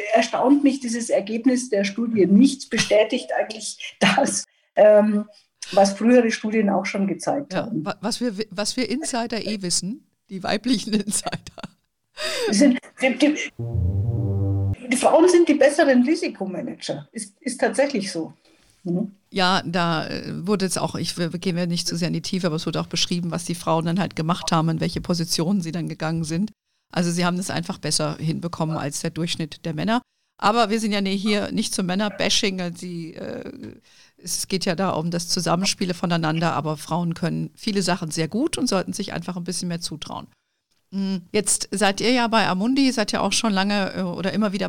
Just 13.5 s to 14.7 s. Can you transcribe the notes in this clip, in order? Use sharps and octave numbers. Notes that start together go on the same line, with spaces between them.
A#2
F2
G2
A#2
G2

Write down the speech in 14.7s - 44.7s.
die, Frauen sind die besseren Risikomanager. Ist, ist tatsächlich so. Mhm. Ja, da äh, wurde jetzt auch, ich gehen wir nicht zu sehr in die Tiefe, aber es wurde auch beschrieben, was die Frauen dann halt gemacht haben, in welche Positionen sie dann gegangen sind. Also sie haben das einfach besser hinbekommen als der Durchschnitt der Männer. Aber wir sind ja hier nicht zum Männer-Bashing. Äh, es geht ja da um das Zusammenspiele voneinander, aber Frauen können viele Sachen sehr gut und sollten sich einfach ein bisschen mehr zutrauen. Mhm. Jetzt seid ihr ja bei Amundi, seid ja auch schon lange äh, oder immer wieder